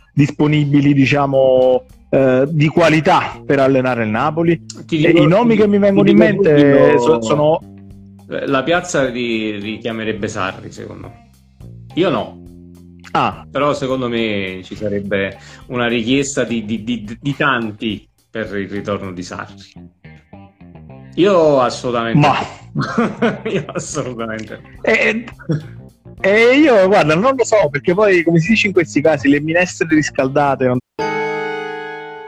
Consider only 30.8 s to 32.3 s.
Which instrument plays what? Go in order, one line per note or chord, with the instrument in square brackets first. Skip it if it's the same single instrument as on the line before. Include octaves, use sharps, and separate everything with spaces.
[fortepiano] D#3 G#3 [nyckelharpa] G#4 F#5 [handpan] A4 [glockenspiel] A5 G#6 C#7